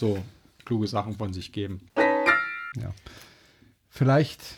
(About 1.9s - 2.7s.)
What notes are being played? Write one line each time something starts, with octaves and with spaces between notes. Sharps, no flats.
C#4 D#4 B4 A5 A#6 B6
E6 F6 A6 A#6 C7 D7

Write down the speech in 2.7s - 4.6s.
ja. Vielleicht,